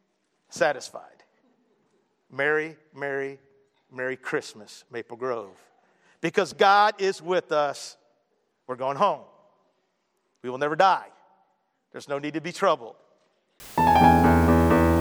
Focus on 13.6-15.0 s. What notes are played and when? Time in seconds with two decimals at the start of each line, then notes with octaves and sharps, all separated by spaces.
13.78 E2 A5
13.87 G#5
13.95 G5
14.01 E2 G#5
14.24 E2
14.48 E2
14.70 E2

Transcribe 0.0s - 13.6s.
satisfied. Merry, Merry, Merry Christmas, Maple Grove. Because God is with us we're going home. We will never die. There's no need to be troubled.